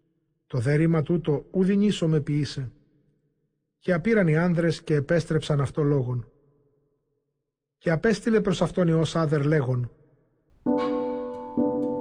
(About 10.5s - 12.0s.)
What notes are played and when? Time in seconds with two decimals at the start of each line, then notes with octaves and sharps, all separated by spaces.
10.66 B3 D4
11.57 B3 D4